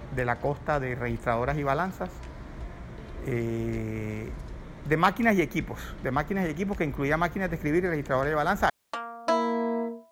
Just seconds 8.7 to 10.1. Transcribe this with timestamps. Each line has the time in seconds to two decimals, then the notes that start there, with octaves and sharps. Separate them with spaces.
8.93 A#3
9.28 A#3 E4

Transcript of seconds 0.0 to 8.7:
de la costa de registradoras y balanzas, eh, de máquinas y equipos, de máquinas y equipos que incluía máquinas de escribir y registradoras y balanzas.